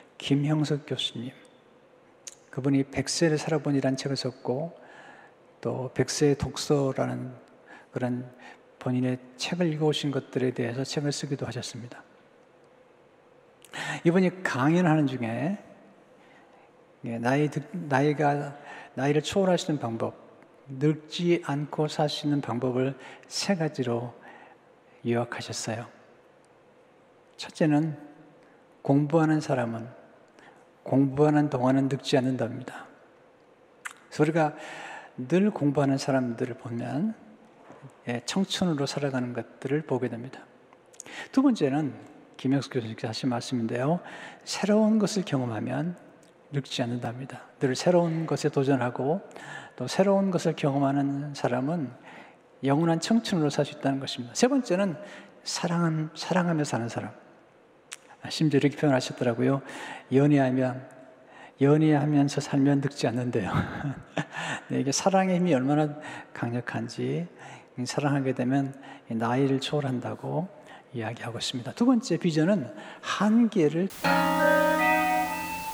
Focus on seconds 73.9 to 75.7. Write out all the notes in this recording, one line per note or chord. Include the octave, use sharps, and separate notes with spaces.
F2 C#4 D#4
C#5 D5 G6
F#5 B6 D#7 E7
A5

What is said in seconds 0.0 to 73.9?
김형석 교수님. 그분이 100세를 살아본이라는 책을 썼고 또 백세의 독서라는 그런 본인의 책을 읽어오신 것들에 대해서 책을 쓰기도 하셨습니다. 이분이 강연하는 중에 예, 나이, 나이가, 나이를 초월하시는 방법, 늙지 않고 살수 있는 방법을 세 가지로 요약하셨어요. 첫째는 공부하는 사람은 공부하는 동안은 늙지 않는답니다. 우리가 늘 공부하는 사람들을 보면 예, 청춘으로 살아가는 것들을 보게 됩니다. 두 번째는 김영수 교수님께서 하신 말씀인데요. 새로운 것을 경험하면 늙지 않는답니다. 늘 새로운 것에 도전하고 또 새로운 것을 경험하는 사람은 영원한 청춘으로 살수 있다는 것입니다. 세 번째는 사랑, 사랑하며 사는 사람. 아, 심지어 이렇게 표현하셨더라고요. 연애하면 연애하면서 살면 늙지 않는데요. 네, 이게 사랑의 힘이 얼마나 강력한지 사랑하게 되면 나이를 초월한다고 이야기하고 있습니다. 두 번째 비전은 한계를